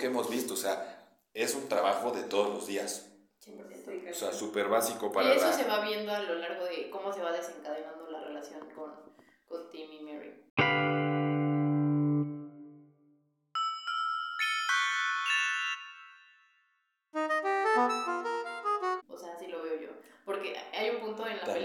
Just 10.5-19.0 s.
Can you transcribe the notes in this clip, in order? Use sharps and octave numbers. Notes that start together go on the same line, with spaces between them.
D3 G4 B4 F5 B5
E6
F6
A6 C#7 D#7 G7
C#6 F#6 G6 B6 G7
A6 E7 F7
D#4
D#5
G4
A4
B3
E6
F4
A#4
F5
G#4
F#4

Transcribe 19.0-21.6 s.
O sea, así lo veo yo. Porque hay un punto en la También.